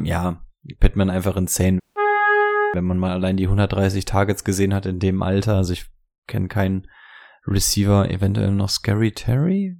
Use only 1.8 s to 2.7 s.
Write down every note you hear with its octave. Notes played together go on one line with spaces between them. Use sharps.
G#4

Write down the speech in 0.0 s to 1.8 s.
ja, Pitman einfach insane,